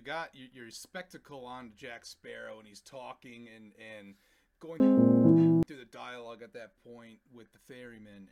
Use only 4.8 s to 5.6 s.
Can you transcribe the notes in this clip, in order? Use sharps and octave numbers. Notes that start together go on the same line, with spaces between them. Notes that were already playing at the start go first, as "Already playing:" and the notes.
Already playing: G#3 C4
A#2
E3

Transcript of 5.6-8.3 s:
through the dialogue at that point with the ferryman,